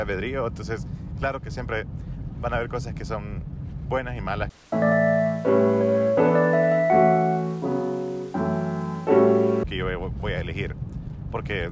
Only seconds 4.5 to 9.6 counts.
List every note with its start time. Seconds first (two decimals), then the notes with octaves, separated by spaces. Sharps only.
4.72 A2 E3 A3 E5
4.82 D5
4.92 E5
5.45 A2 G3 C#4 B4
5.81 C#5
6.17 E3 B3 D4 A4 B4
6.35 D5
6.53 E5
6.72 E5
6.90 E3 A3 C#4 F#4 F#5
7.62 C#3 F#3 B3
8.34 F#2 E3 A3 G5
9.07 A2 G3 C#4 F#4 A4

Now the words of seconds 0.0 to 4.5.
albedrío, entonces claro que siempre van a haber cosas que son buenas y malas